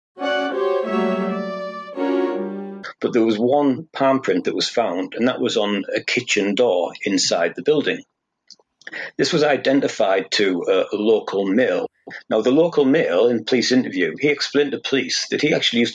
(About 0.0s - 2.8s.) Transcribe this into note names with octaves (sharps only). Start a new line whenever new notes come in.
C#4 F#4 D5 F#5
F#4 G4 C5 C#5
F#3 G3 A3 A#3 C#5 E5
D5
C#4 D4 F4 F#4 A#4 C#5
G3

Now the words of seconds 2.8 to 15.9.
But there was one palm print that was found, and that was on a kitchen door inside the building. This was identified to a, local mill. Now, the local mill, in police interview, he explained to police that he actually used